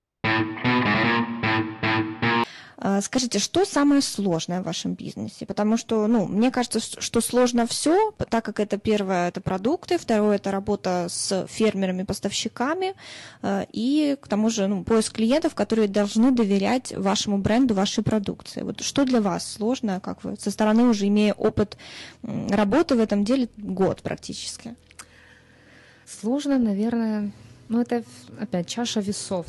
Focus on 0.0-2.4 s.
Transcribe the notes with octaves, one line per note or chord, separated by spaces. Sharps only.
A2
B2
G#2
A2
A#2
A2
A2
A#2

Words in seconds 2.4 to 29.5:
А, скажите, что самое сложное в вашем бизнесе? Потому что, ну, мне кажется, что сложно все, так как это первое, это продукты, второе, это работа с фермерами, поставщиками, а, и к тому же, ну, поиск клиентов, которые должны доверять вашему бренду, вашей продукции. Вот что для вас сложно, как вы со стороны уже имея опыт работы в этом деле год практически? Сложно, наверное, ну, это опять чаша весов.